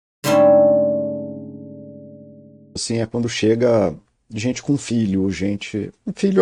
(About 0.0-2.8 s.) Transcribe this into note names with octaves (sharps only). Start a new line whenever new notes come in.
G#2 D3 G3 A3 C4 C#4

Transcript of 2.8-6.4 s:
assim é quando chega gente com filho, gente. Filho